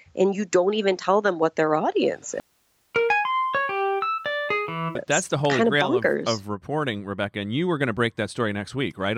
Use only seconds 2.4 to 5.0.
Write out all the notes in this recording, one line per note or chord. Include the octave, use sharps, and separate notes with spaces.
A#4
G#5
C6
C#5
G4
E6
D5
G#4
E3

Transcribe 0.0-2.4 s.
and you don't even tell them what their audience is.